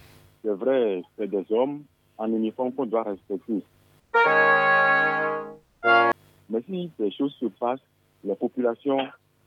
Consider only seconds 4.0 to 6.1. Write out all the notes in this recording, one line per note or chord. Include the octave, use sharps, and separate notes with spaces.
A#4
D#3 G#3 C#4 C#5
A#2 A#3 C#4 F5